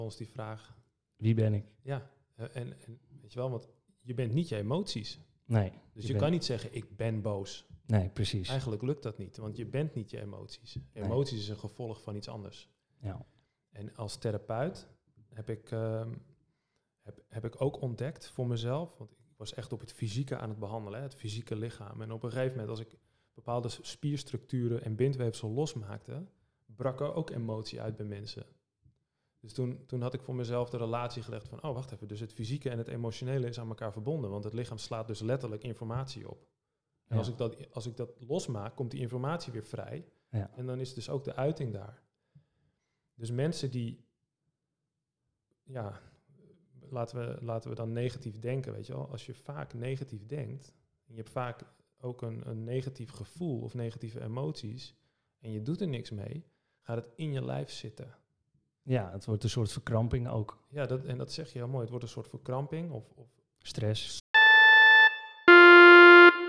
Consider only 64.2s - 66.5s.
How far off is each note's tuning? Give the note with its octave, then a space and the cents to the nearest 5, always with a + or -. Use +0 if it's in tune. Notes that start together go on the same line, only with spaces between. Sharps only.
A5 -5
F4 +0